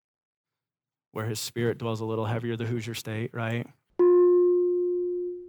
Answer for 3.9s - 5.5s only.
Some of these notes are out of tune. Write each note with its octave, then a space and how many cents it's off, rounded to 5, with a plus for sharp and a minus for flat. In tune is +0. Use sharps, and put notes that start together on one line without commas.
F4 +30